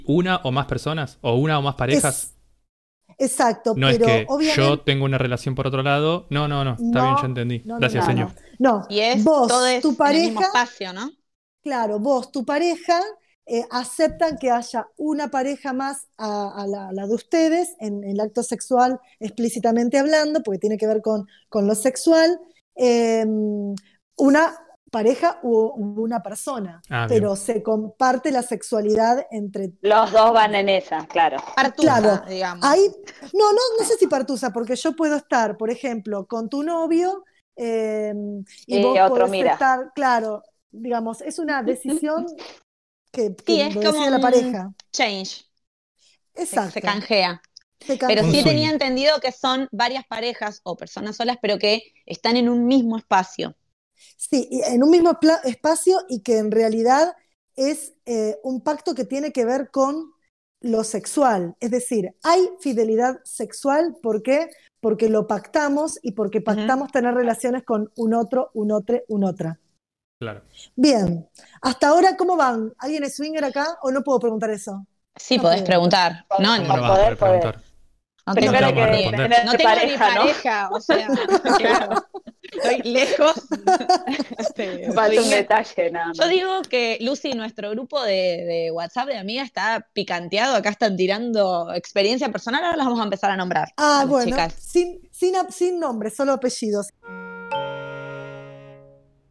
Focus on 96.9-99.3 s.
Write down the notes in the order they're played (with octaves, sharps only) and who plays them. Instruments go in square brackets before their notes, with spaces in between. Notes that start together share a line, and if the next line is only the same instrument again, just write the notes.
[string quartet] F#3 [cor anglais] A#4
[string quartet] C#3 G#3 [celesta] C#5 G7 [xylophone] A5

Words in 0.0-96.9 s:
una o más personas, o una o más parejas. Es- exacto, no es pero que obviamente yo tengo una relación por otro lado. No, no, no. Está No, bien, yo entendí. no, Gracias, no, señor. no. Y es vos, todo es tu en el mismo pareja, espacio, ¿no? claro, vos, tu pareja, eh, aceptan que haya una pareja más a, a la, a la de ustedes en, en el acto sexual, explícitamente hablando, porque tiene que ver con, con lo sexual, eh, una pareja u, u una persona, Ah, bien. pero se comparte la sexualidad entre Los dos van en esa, claro. Partusa, Claro, digamos. Ahí, no, no, no sé si partusa, porque yo puedo estar, por ejemplo, con tu novio eh, y Y vos otro podés mira. estar, claro, digamos, es una decisión que, que Sí, es como decide la un- pareja. Change, Exacto. se canjea. se Pero canjea. Un sí tenía entendido que son varias parejas o personas solas, pero que están en un mismo espacio. Sí, y en un mismo espacio y que en realidad es eh, un pacto que tiene que ver con lo sexual. Es decir, hay fidelidad sexual, ¿por qué? Porque lo pactamos y porque pactamos tener relaciones con un otro, un otro, un otra. Claro. Bien, hasta ahora, ¿cómo van? ¿Alguien es swinger acá o no puedo preguntar eso? Sí, No podés puedo. preguntar. No, ¿Cómo no, no poder. preguntar? No Primero tengo, que ni- responder. no Tener tengo ni pareja, ¿no? pareja, o sea, claro, estoy lejos. Este, Falta un detalle nada más. Yo digo que Lucy, nuestro grupo de, de WhatsApp de amigas está picanteado, acá están tirando experiencia personal, ahora las vamos a empezar a nombrar. Ah, bueno, chicas. sin, sin, sin nombres, solo apellidos